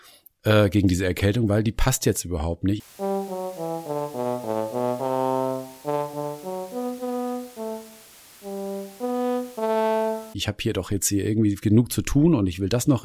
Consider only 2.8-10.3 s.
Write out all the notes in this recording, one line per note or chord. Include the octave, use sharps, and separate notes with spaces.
G3
F#3
E3
D3
B2
A2
B2
C3
D3
D3
F#3
B3
B3
A3
G3
B3
A3